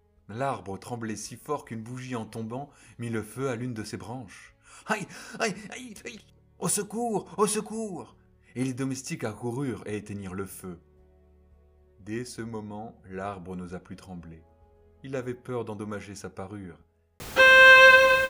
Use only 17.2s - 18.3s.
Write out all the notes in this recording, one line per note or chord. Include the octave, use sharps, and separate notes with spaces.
C5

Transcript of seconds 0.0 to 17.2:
L'arbre tremblait si fort qu'une bougie en tombant mit le feu à l'une de ses branches. Aïe, aïe, aïe, aïe, au secours, au secours Et les domestiques accoururent et éteignirent le feu. Dès ce moment, l'arbre n'osa plus trembler. Il avait peur d'endommager sa parure.